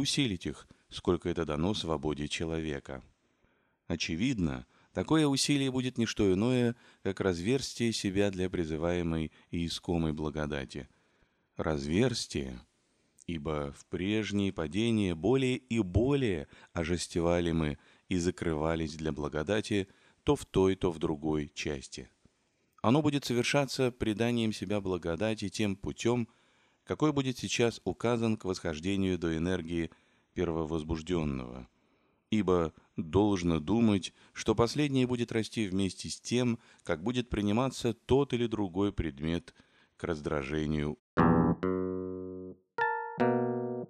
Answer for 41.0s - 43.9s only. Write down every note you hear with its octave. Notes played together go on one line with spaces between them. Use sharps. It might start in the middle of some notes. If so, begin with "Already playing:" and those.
A#1 E2 G2
F#2
A#4 A5
B2 A#3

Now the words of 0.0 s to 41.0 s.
усилить их, сколько это дано свободе человека. Очевидно, Такое усилие будет не что иное, как разверстие себя для призываемой и искомой благодати. Разверстие, ибо в прежние падения более и более ожестевали мы и закрывались для благодати то в той, то в другой части. Оно будет совершаться преданием себя благодати тем путем, какой будет сейчас указан к восхождению до энергии первовозбужденного– ибо должно думать, что последнее будет расти вместе с тем, как будет приниматься тот или другой предмет к раздражению